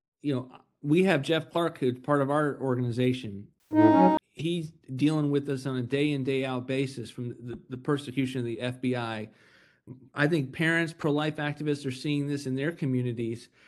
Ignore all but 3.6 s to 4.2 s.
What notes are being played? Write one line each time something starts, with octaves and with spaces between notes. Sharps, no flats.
A2 D#4
F#3 C#4